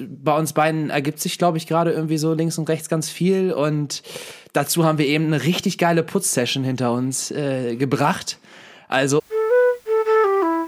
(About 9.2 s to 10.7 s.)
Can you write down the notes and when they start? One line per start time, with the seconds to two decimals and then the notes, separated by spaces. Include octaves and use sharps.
9.31 A4
9.50 B4
9.87 A4
10.05 A4
10.23 G4
10.42 E4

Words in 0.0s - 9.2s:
bei uns beiden ergibt sich, glaube ich, gerade irgendwie so links und rechts ganz viel. Und dazu haben wir eben eine richtig geile Putzsession hinter uns äh, gebracht. Also,